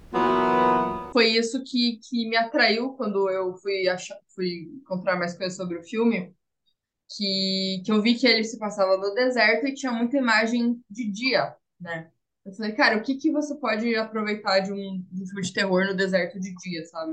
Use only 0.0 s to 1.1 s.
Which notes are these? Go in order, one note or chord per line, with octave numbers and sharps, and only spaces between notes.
A#2 E3 F#3 B3